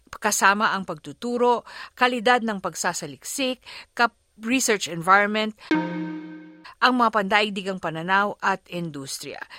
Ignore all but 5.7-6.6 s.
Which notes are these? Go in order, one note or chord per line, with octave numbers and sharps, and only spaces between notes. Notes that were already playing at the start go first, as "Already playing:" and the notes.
F3 D#4